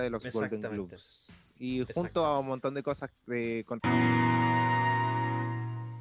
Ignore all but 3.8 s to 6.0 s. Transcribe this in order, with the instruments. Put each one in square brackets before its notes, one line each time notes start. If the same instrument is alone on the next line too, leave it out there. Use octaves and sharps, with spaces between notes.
[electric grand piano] F#2 E3 B3 [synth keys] A#2 C7 [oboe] A#5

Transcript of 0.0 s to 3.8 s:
de los Golden. Globes. Y junto a un montón de cosas eh, con